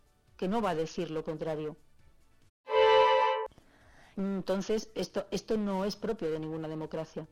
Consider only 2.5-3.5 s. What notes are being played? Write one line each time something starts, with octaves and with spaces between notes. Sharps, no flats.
A4 C5 D5 B5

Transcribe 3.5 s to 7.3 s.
Entonces, esto, esto no es propio de ninguna democracia.